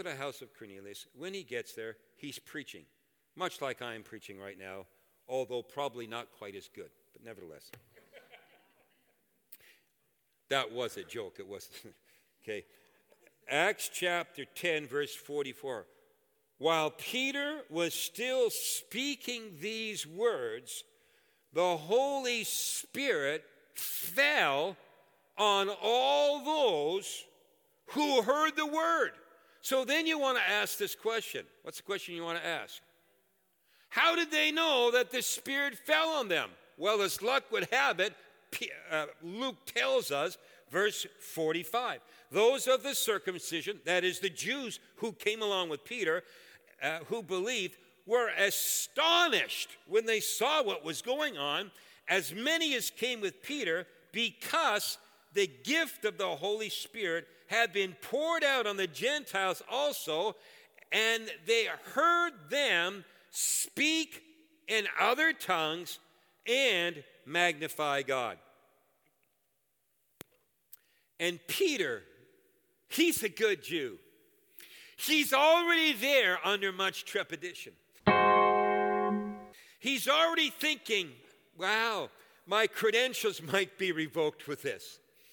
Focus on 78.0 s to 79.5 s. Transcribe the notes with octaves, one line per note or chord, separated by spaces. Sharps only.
G#3 F#4 C5